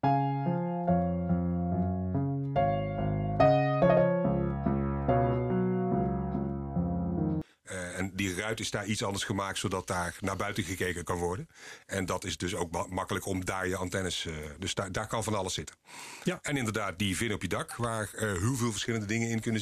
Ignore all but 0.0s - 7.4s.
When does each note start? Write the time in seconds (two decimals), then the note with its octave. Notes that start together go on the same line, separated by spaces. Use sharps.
0.03 C#3 F5 G#5
0.46 F3
0.87 F2 C#5 F5
1.29 F2
1.72 F#2
2.14 C#3
2.55 G#1 C#5 F5
2.98 G#1
3.40 C#3 D#5 F#5
3.82 F3 C#5
3.90 D#5
3.97 C#5
4.25 C#2
4.66 C#2
5.08 B2 C#5 F5
5.50 F#3
5.91 C#2
6.34 C#2
6.76 F2
7.18 D#3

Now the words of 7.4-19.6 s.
Eh, en die ruit is daar iets anders gemaakt, zodat daar naar buiten gekeken kan worden. En dat is dus ook ma- makkelijk om daar je antennes. eh, dus daar, daar kan van alles zitten. Ja. En inderdaad, die vin op je dak, waar eh, heel veel verschillende dingen in kunnen